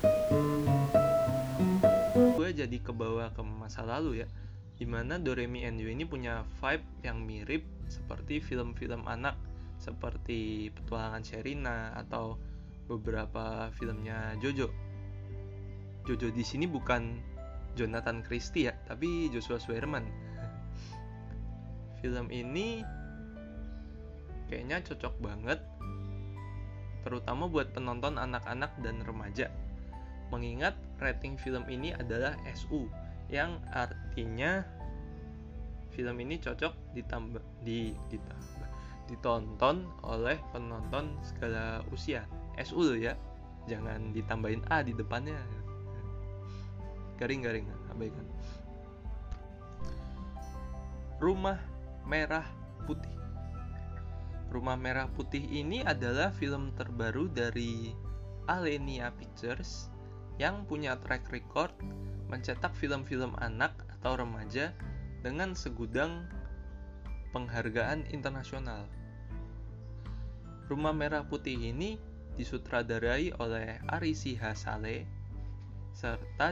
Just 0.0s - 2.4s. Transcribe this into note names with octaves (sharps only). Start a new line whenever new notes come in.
D#5
D3
C#3
E5
C3
F#3
E5
B3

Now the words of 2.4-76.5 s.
gue jadi kebawa ke masa lalu ya, di mana Doremi and You ini punya vibe yang mirip seperti film-film anak seperti Petualangan Sherina atau beberapa filmnya Jojo Jojo di sini bukan Jonathan Christie ya, tapi Joshua Swearman. Film ini kayaknya cocok banget terutama buat penonton anak-anak dan remaja. Mengingat rating film ini adalah SU yang artinya film ini cocok ditambah di ditambah ditonton oleh penonton segala usia. SU ya. Jangan ditambahin A di depannya garing-garing abaikan Rumah Merah Putih. Rumah Merah Putih ini adalah film terbaru dari Alenia Pictures yang punya track record mencetak film-film anak atau remaja dengan segudang penghargaan internasional. Rumah Merah Putih ini disutradarai oleh Arisi Hasale serta